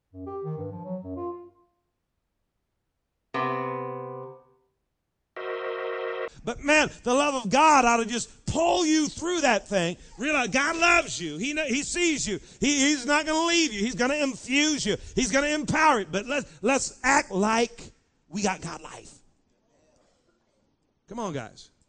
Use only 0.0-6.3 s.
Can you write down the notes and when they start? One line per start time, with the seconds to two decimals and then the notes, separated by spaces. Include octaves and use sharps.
0.13 F#2
0.27 G4
0.44 D#3
0.58 G2
0.72 F3
0.84 F#3
1.04 F#2
1.16 F4
3.34 C3 B3
5.36 F#4 A#4 C5 D#5 E5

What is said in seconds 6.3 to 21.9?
But man, the love of God ought to just pull you through that thing. Realize God loves you. He, he sees you. He, he's not going to leave you. He's going to infuse you. He's going to empower it. But let's, let's act like we got God life. Come on, guys.